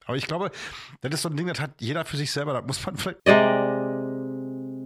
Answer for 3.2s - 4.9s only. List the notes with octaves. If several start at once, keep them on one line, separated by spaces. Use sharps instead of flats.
C3 G#3 D5 D#5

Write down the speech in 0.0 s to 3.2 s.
Aber ich glaube, das ist so ein Ding, das hat jeder für sich selber, das muss man vielleicht